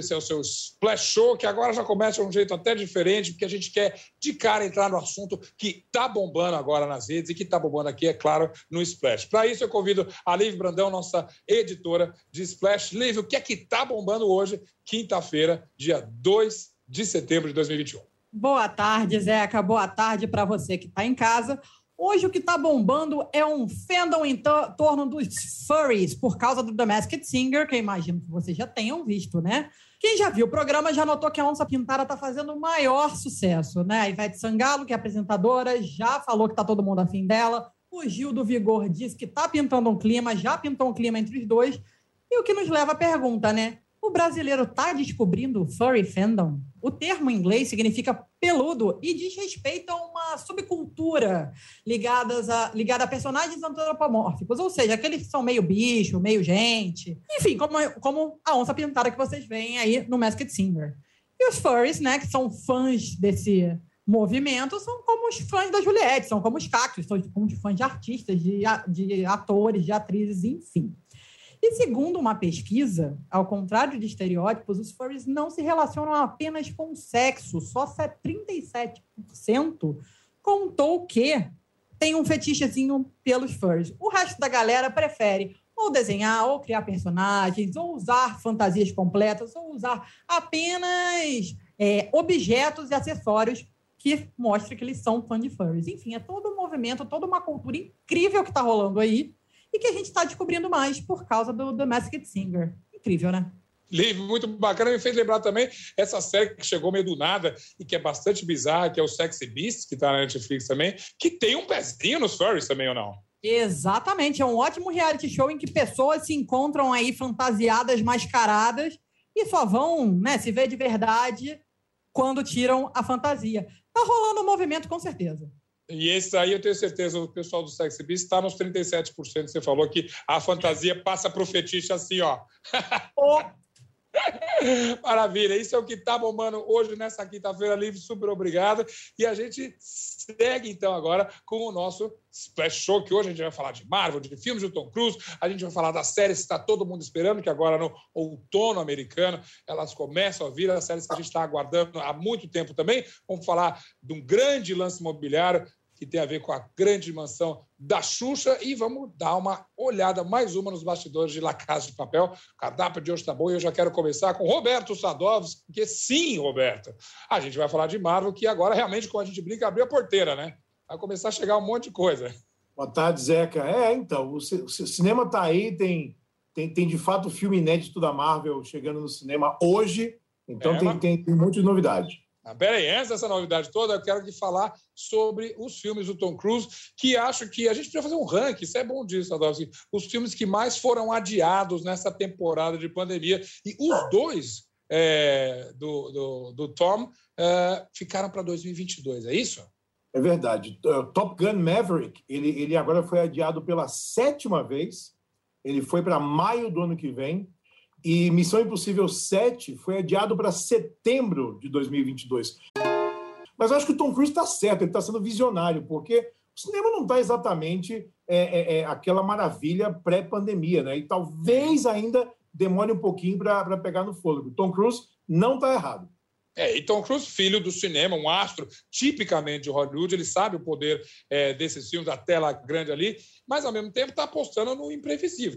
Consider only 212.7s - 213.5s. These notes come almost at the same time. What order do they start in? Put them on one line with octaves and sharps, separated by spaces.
G#4 D#5 F4